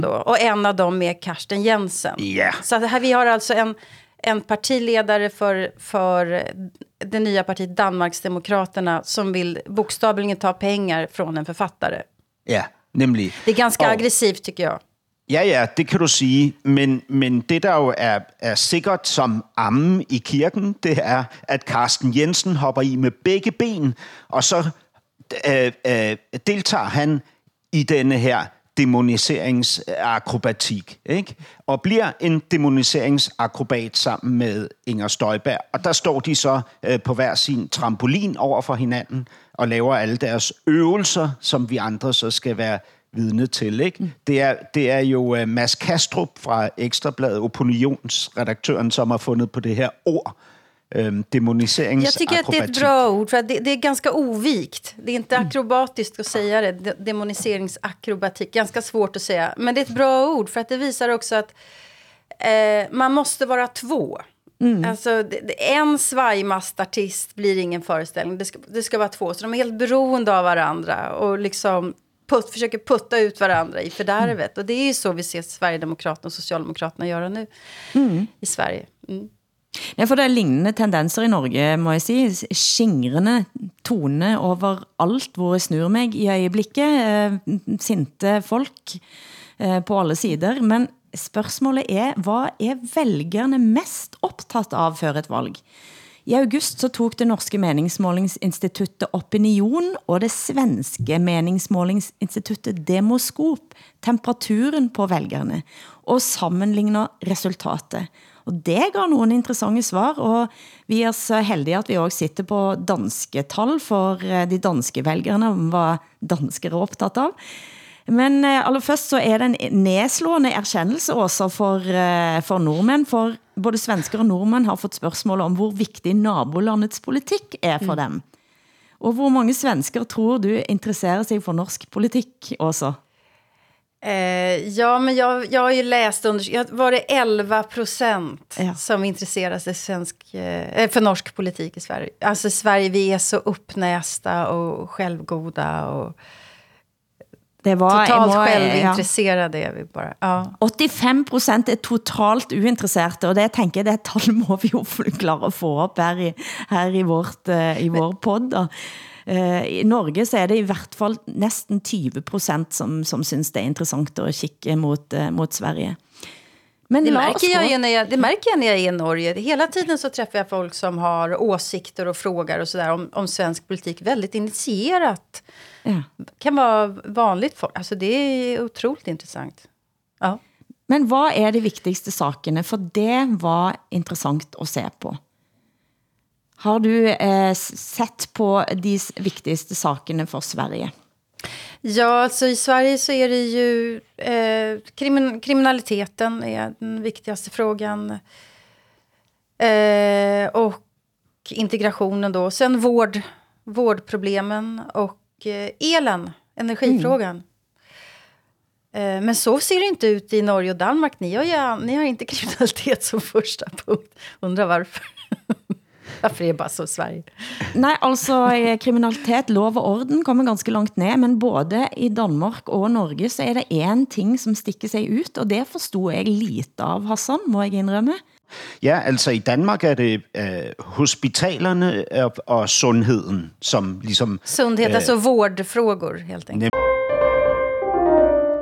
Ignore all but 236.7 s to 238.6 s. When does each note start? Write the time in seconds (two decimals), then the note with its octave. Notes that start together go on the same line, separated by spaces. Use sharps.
236.73 C5
237.09 D5
237.21 C5
237.34 D5
237.45 C5
237.82 G4
237.94 F4
238.06 D#4
238.18 D4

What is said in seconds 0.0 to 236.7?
då. Och en av dem är Karsten Jensen. Ja. Så här, vi har alltså en, en partiledare för, för det nya partiet Danmarksdemokraterna som vill bokstavligen ta pengar från en författare. Ja, nemlig. Det är ganska Og- aggressivt tycker jag. Ja, ja, det kan du sige, men, men det der jo er, er sikkert som ammen i kirken, det er, at Carsten Jensen hopper i med begge ben, og så øh, øh, deltager han i denne her demoniseringsakrobatik, ikke? og bliver en demoniseringsakrobat sammen med Inger Støjberg. Og der står de så øh, på hver sin trampolin over for hinanden og laver alle deres øvelser, som vi andre så skal være vidne til. Ikke? Mm. Det, er, det er jo uh, Mads Kastrup fra Ekstrabladet, opinionsredaktøren, som har fundet på det her ord, øhm, Jag tycker att det är ett demoniseringsakrobatik. bra ord, för det, det är ganska ovikt. Det är inte akrobatiskt att säga det, de- demoniseringsakrobatik. Ganska svårt att säga. Men det är ett bra ord, för att det visar också att eh, man måste vara två. Alltså, det, det, en svajmastartist blir ingen föreställning. Det ska, det ska vara två. Så de är helt beroende av varandra och liksom put, försöker putta ut varandra i fördärvet. Och det är ju så vi ser Sverigedemokraterna och Socialdemokraterna göra nu i Sverige. Mm. Ja, for det er lignende tendenser i Norge, må jeg sige. Skingrende tone over alt, hvor jeg snur mig i øjeblikket. Eh, sinte folk eh, på alle sider. Men spørgsmålet er, hvad er vælgerne mest optaget av før et valg? I august så tog det norske meningsmålingsinstituttet Opinion og det svenske meningsmålingsinstituttet Demoskop temperaturen på vælgerne og sammenligner resultatet. Og det gav nogle interessante svar, og vi er så heldige at vi også sitter på danske tal for eh, de danske vælgerne, om hvad danskere er optaget av. Men eh, aller først så er det en nedslående erkendelse også for, eh, for nordmænd, for både svensker og nordmænd har fået spørgsmål om, hvor vigtig nabolandets politik er for dem. Og hvor mange svensker tror du interesserer sig for norsk politik også? Eh, ja, men jag, jag har ju läst under... Jag, var det 11 procent Ja. som intresserar sig svensk, eh, för norsk politik i Sverige? Alltså i Sverige, vi är så uppnästa och självgoda och Det var, totalt må- självintresserade är vi bara. Ja. 85 procent er totalt uinteresserte, og det tænker jeg, det tal må vi jo klare at få op her i, her i, vårt, eh, i vår podd. Eh, I Norge så er det i hvert fall næsten 20 procent, som, som synes det er interessant at kigge mot, eh, mot Sverige. Men Det, märker jag ju när jag, det märker jag när jag är i Norge. Hela tiden så träffar jag folk som har åsikter och frågar och sådär om, om svensk politik. Väldigt initierat. Ja. kan vara vanligt folk. Alltså det är otroligt intressant. Ja. Men hvad er de vigtigste sakene? For det var interessant at se på. Har du eh, sett på de s- vigtigste sakene for Sverige? Ja, alltså i Sverige så är det ju eh, krimin kriminaliteten är den viktigaste frågan. Eh, och integrationen då. Sen vård, vårdproblemen och eh, elen, energifrågan. Eh, men så ser det inte ut i Norge och Danmark. Ni har, ju, ni har inte kriminalitet som första punkt. Undrar varför. Varför är bara så Sverige? Nej, altså eh, kriminalitet, lov og orden kommer ganske langt ned, men både i Danmark og Norge så er det en ting, som stikker sig ut, og det forstod jeg lite av, Hassan, må jeg indrømme. Ja, altså i Danmark er det øh, hospitalerne og, og sundheden, som ligesom... Sundhet, alltså vårdfrågor helt enkelt.